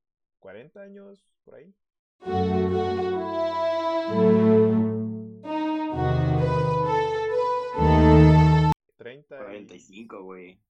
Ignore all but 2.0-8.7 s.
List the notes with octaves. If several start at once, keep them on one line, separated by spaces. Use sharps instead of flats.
F#2 F#3 A3 F#4
F#4
E4
A2 F#3 A3
D#4
E2 C3 D#3 F#4
B4
A4
B4
D#2 D#3 A3 A4